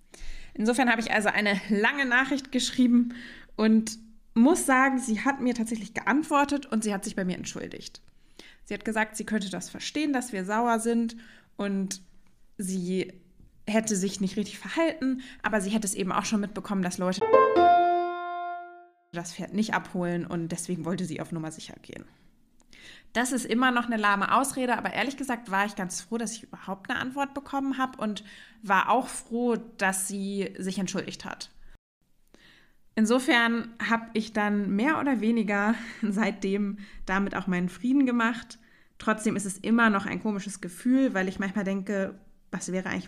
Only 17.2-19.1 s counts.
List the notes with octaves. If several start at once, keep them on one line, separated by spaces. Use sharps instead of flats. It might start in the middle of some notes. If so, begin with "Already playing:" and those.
A4
C5
F4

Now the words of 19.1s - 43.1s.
das Pferd nicht abholen und deswegen wollte sie auf Nummer sicher gehen. Das ist immer noch eine lahme Ausrede, aber ehrlich gesagt war ich ganz froh, dass ich überhaupt eine Antwort bekommen habe und war auch froh, dass sie sich entschuldigt hat. Insofern habe ich dann mehr oder weniger seitdem damit auch meinen Frieden gemacht Trotzdem ist es immer noch ein komisches Gefühl, weil ich manchmal denke, was wäre eigentlich,